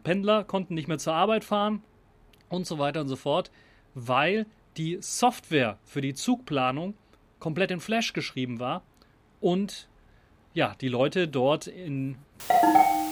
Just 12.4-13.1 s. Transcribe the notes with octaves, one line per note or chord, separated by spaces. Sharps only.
F5
D#4
G5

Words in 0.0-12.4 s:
Pendler konnten nicht mehr zur Arbeit fahren und so weiter und so fort, weil die Software für die Zugplanung komplett in Flash geschrieben war und ja, die Leute dort in,